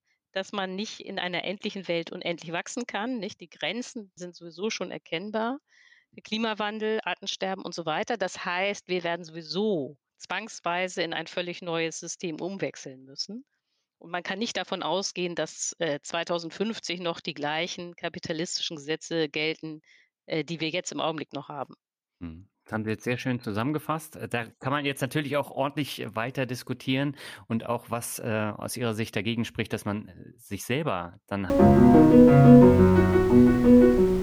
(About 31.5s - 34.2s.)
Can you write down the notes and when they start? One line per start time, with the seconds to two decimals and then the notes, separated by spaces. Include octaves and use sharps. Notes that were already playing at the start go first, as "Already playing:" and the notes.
Already playing: C#4
31.59 C#2
31.76 B2
31.94 D#3
32.10 B3
32.27 C#3
32.44 B3
32.61 F#2
32.78 F#3
32.96 F#4
33.13 F#4
33.30 B2
33.46 F#4
33.64 B3
33.81 F#4
33.97 F#3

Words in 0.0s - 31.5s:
dass man nicht in einer endlichen Welt unendlich wachsen kann. Nicht? Die Grenzen sind sowieso schon erkennbar. Der Klimawandel, Artensterben und so weiter. Das heißt, wir werden sowieso zwangsweise in ein völlig neues System umwechseln müssen. Und man kann nicht davon ausgehen, dass äh, 2050 noch die gleichen kapitalistischen Gesetze gelten, äh, die wir jetzt im Augenblick noch haben. Hm. Das haben Sie jetzt sehr schön zusammengefasst. Da kann man jetzt natürlich auch ordentlich weiter diskutieren und auch was äh, aus Ihrer Sicht dagegen spricht, dass man äh, sich selber dann